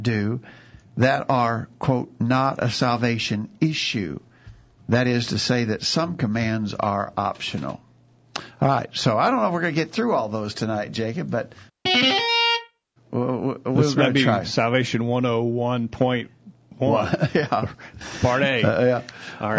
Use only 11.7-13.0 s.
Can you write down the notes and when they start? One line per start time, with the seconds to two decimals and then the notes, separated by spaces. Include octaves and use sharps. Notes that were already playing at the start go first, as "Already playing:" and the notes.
11.86 F#4
11.94 B3
12.02 C4
12.11 G4
12.19 A#4